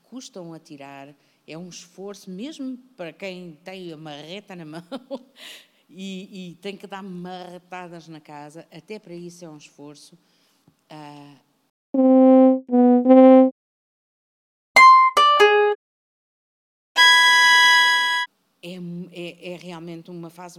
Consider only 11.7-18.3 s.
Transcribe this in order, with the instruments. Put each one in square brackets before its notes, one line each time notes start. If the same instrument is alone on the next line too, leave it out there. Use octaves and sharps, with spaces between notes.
[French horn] C4
B3
C4
[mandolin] C6
D5
G#4
[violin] B5 G#6